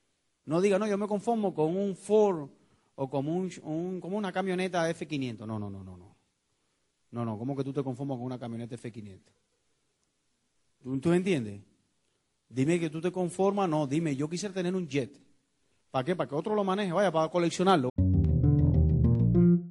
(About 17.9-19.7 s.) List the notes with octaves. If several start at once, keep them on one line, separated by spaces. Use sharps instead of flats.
F#2
D#2
E1
D3
E1
D#2
E1
A#2
A#1
F3